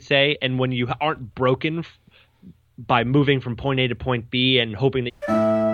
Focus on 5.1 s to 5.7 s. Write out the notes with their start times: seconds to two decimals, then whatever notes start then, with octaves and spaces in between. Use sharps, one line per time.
5.22 D5
5.28 A2 E5